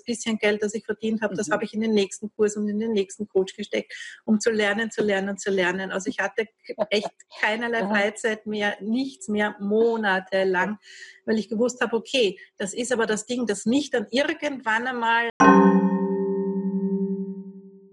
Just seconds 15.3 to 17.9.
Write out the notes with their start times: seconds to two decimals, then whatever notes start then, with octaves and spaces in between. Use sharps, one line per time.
15.40 F#3 G3 C#4 G4 C6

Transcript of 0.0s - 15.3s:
bisschen Geld, das ich verdient habe, mhm. das habe ich in den nächsten Kurs und in den nächsten Coach gesteckt, um zu lernen, zu lernen, zu lernen. Also ich hatte echt keinerlei Freizeit mehr, nichts mehr, monatelang weil ich gewusst habe, okay, das ist aber das Ding, das mich dann irgendwann einmal